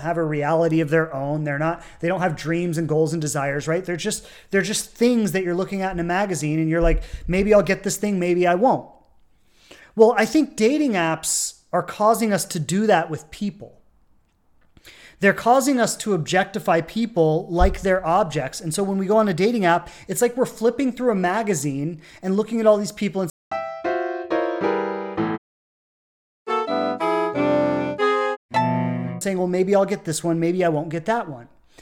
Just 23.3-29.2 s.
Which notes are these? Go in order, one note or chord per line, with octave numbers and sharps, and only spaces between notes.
E5 G5 E6
F4 F#4 C5 E5
E4 F4 A#4 C5 C#5 D#5
G3 E4 G4 G#4 A#4 B4
B1 A2 E3
A#3 F#4 A4
A2 G3 B3 D4 E5
F3 E4 G#4
F2 C3 G3 D4
C4 G#4
B2 F3 E5 A5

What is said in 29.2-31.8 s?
saying, well, maybe I'll get this one, maybe I won't get that one.